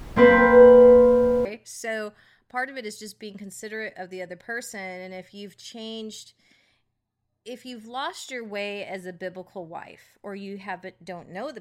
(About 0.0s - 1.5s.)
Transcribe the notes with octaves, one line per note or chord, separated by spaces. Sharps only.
A#3 C4 B4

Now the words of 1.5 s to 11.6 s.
right, So part of it is just being considerate of the other person. And if you've changed, if you've lost your way as a biblical wife, or you haven't, don't know the